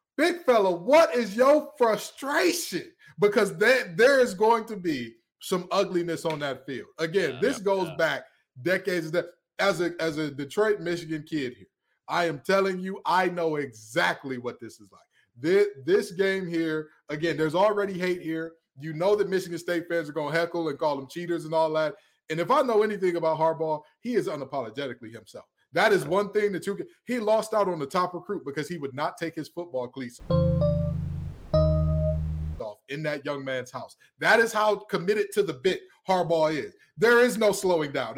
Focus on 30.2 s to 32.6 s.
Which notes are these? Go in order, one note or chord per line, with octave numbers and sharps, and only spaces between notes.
F2 C#3 E3 C5
D5
D#2 D#3 D#5